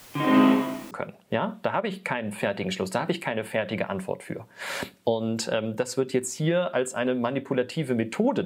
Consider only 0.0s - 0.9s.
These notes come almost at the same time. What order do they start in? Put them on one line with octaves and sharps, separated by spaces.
D3 D#4 C4 G#3 E4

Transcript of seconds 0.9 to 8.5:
können, ja. Da habe ich keinen fertigen Schluss, da habe ich keine fertige Antwort für. Und ähm, das wird jetzt hier als eine manipulative Methode